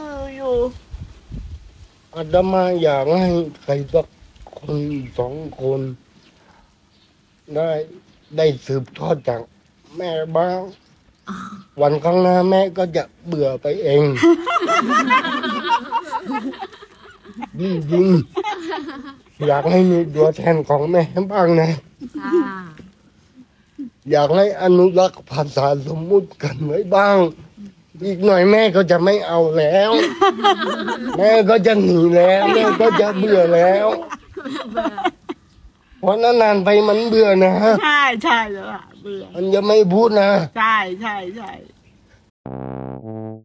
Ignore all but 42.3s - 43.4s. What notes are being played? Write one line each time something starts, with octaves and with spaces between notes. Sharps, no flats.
C2
A2